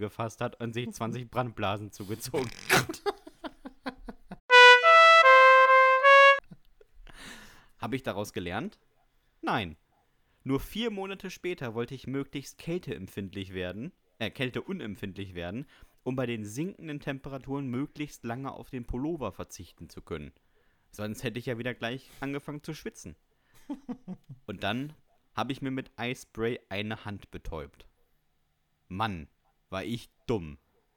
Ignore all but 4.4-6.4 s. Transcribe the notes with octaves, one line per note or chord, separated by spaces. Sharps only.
B4
E5
C5
C5
C#5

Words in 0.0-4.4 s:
gefasst hat und sich 20 Brandblasen zugezogen hat.